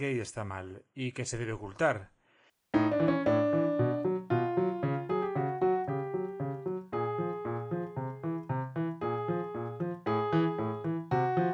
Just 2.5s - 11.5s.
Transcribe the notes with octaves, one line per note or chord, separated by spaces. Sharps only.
A2 D#4
D4
E3
C#4
A2 D4
E3
B2
F#3
B2 F4
F#3
C#3
F#3 G#4
G4
C#3 F#4
F#3 F#4
C#3 G4
F#3
C#3
F#3
A#2 G#4
F3
A#2
F3
C3
E3
C3
E3
A#2 G#4
F3
A#2
F3
A2 G#4
E3
A2
E3
C3 F#4
F3